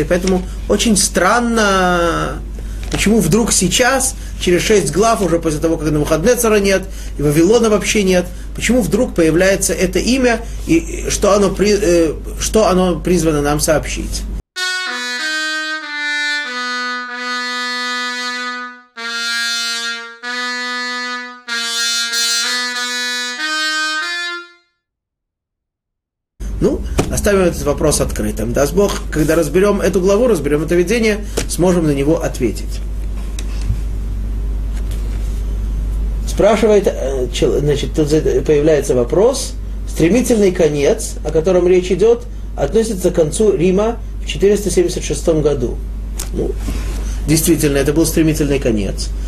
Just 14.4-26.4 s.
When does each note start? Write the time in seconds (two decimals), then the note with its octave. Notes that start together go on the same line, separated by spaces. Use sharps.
14.57 F#4
14.88 B3
15.19 D#4
15.82 D4
16.46 B3
17.08 B3
18.98 A#3
20.24 B3
21.49 A#3
22.12 A#3
22.44 B3
22.75 B3
23.39 D#4
24.01 F4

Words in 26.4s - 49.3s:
Ну, оставим этот вопрос открытым. Даст Бог, когда разберем эту главу, разберем это видение, сможем на него ответить. Спрашивает, э, значит, тут появляется вопрос, стремительный конец, о котором речь идет, относится к концу Рима в 476 году. Ну, действительно, это был стремительный конец.